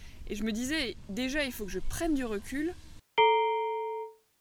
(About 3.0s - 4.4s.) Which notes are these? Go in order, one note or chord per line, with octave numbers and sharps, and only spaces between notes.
A4 A#5 C7 D7 G7